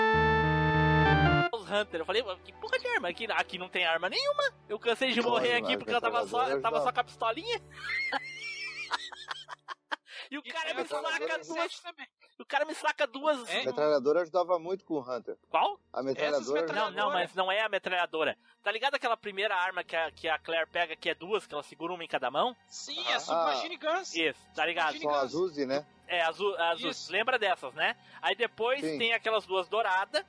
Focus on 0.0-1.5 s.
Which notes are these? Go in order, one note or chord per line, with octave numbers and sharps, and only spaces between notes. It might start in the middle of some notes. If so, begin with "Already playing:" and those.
Already playing: A3 A4 A5
D#2
D#3
D#2
D3 G4 G5
F4 F5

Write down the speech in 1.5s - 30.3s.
os Hunters. Eu falei, que porra de arma? Aqui, aqui não tem arma nenhuma. Eu cansei de morrer aqui porque eu tava só, eu tava só com a pistolinha. e o E cara me saca duas. Também. O cara me saca duas. É? A metralhadora ajudava muito com o Hunter. Qual? A metralhadora. Não, não, mas não é a metralhadora. Tá ligado aquela primeira arma que a, que a Claire pega, que é duas, que ela segura uma em cada mão? Sim, é Submachine Guns. Isso, tá ligado? São as Uzi, né? É, azul, azul. Isso. Lembra dessas, né? Aí depois Sim. tem aquelas duas douradas,